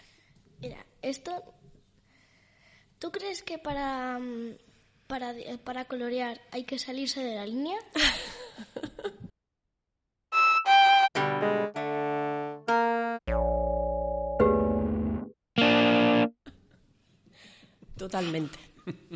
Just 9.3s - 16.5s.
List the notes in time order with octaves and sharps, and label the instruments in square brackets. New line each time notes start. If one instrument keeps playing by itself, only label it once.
[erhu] E6
G5
[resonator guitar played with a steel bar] B2 D3 G3
[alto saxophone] G#3
[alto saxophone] D3 [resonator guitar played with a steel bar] A3
[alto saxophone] A#3 [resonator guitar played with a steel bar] A#4
[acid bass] A#1 [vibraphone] C#5 D5 G#5
[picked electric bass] G1 D#2 A3 [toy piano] G4 G#4 B4
[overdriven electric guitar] A#3 D4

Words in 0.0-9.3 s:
Mira, esto. ¿Tú crees que para, mm, para, eh, para colorear hay que salirse de la línea?